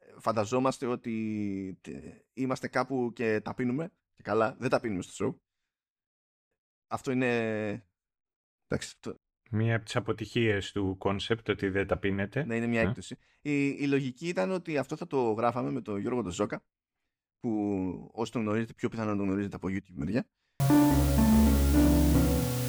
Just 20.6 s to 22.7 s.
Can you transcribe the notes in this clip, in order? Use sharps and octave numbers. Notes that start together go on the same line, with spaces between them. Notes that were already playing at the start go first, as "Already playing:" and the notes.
Already playing: C#3
D4
C#2 C#4
A3
C#2
C#4
E2 D4
B2 C#4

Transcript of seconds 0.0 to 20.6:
φανταζόμαστε ότι είμαστε κάπου και τα πίνουμε και καλά, δεν τα πίνουμε στο show. Αυτό είναι... Εντάξει, Μία από τις αποτυχίες του concept ότι δεν τα πίνετε. Ναι, είναι μια ε. έκπτωση. Η, η λογική ήταν ότι αυτό θα το γράφαμε με τον Γιώργο Ντοζόκα, που όσοι τον γνωρίζετε, πιο πιθανό να τον γνωρίζετε από YouTube μεριά.